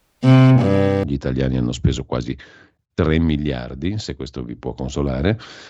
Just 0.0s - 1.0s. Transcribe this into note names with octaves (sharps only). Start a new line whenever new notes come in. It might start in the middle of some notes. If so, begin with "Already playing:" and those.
C3
G2